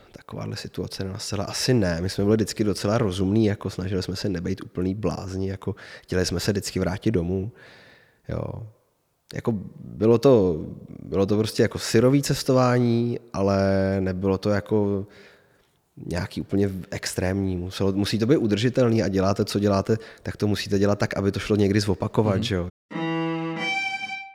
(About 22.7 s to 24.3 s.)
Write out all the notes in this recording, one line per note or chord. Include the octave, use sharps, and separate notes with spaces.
E3
G5